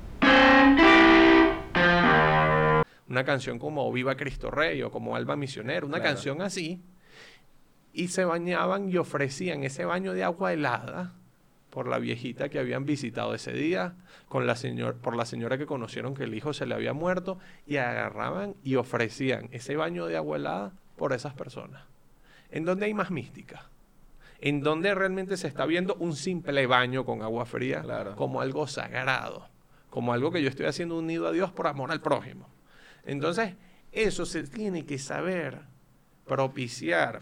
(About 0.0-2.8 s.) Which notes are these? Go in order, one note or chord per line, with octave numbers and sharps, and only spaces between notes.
C#4 C5
E4 G4
F3
D#2